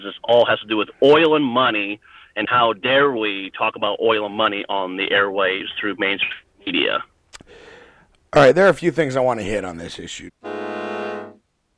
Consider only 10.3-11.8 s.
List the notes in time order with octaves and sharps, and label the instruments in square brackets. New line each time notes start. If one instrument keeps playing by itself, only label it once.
[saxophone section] G#2 G#3 A3 B3 D#4 F4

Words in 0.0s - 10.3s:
this all has to do with oil and money. And how dare we talk about oil and money on the airwaves through mainstream media? All right, there are a few things I want to hit on this issue.